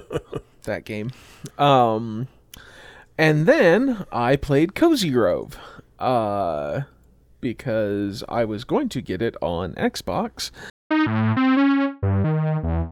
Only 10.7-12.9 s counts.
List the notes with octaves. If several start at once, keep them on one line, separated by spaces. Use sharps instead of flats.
D#4
A2
C4
C#4
G2
D#3
E2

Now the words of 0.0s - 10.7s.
that game. Um, and then I played Cozy Grove, uh, because I was going to get it on Xbox